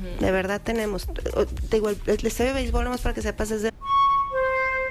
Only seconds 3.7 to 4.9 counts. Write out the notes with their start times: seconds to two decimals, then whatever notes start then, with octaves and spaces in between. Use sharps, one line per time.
3.84 C#6
4.32 C5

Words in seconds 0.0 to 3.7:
de verdad tenemos, te digo, el, el estadio de béisbol para que sepas, es de